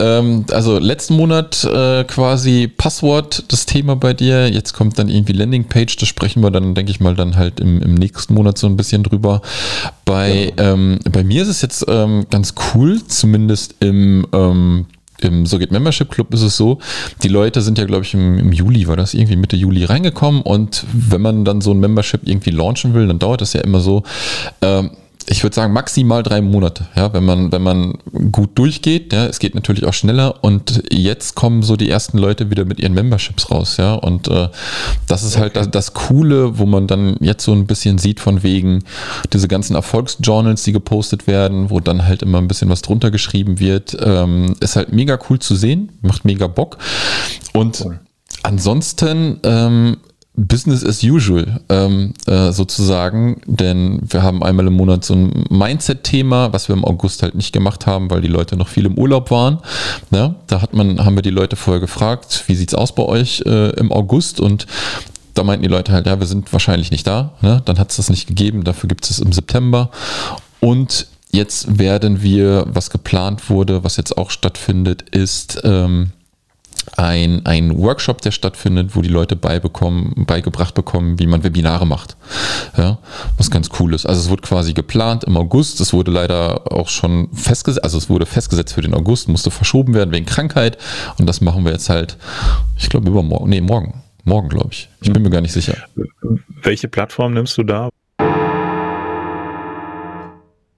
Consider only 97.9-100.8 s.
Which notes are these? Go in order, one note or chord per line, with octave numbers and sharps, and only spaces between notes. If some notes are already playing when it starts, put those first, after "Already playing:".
F2 G#2 D3 E3 F3